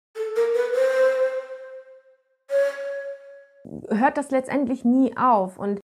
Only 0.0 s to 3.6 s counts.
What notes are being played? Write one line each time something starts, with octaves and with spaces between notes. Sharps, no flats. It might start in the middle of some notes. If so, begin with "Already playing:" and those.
A4
A#4
B4
C5
C#5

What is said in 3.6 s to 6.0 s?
hört das letztendlich nie auf. Und